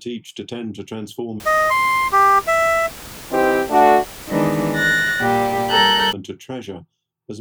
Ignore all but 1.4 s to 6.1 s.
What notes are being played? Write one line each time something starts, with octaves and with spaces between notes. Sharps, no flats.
D#5
C6
G4
E5
E3 C4 D#4 G4 C5
A3 D4 F#4
D#3 E3 G#3 B3 D4 D#4
F#6 A6 A#6
A#2 G3 G4
G3 A4 A#4 A#5 F#6 G6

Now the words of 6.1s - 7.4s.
and to treasure as